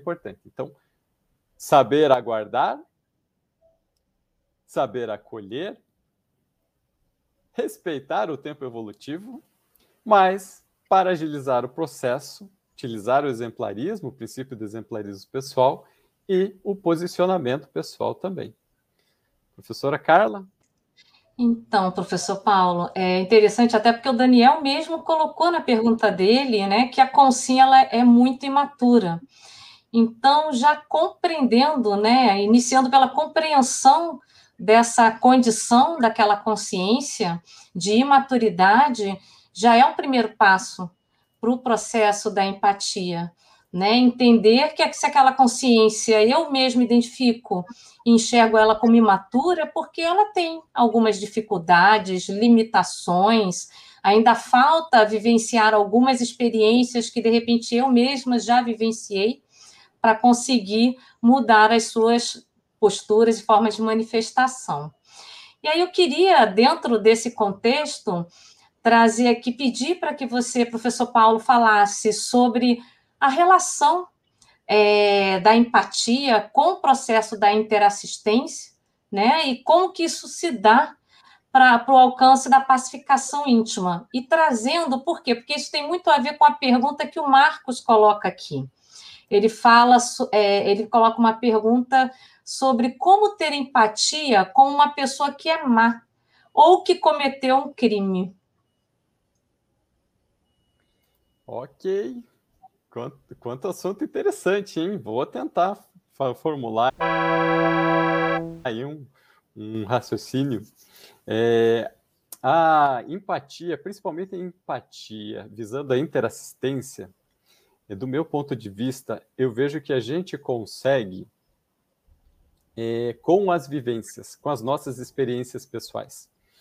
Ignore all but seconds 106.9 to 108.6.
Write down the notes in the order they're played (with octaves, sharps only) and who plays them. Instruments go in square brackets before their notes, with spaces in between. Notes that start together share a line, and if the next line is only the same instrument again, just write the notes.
[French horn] E3 [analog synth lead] B4 [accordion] C#5 E5 G5